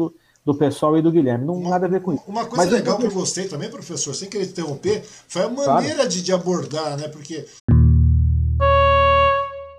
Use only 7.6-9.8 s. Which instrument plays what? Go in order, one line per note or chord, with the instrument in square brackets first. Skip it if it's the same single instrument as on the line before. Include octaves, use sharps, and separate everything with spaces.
[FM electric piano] D#2 A#2
[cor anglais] C#5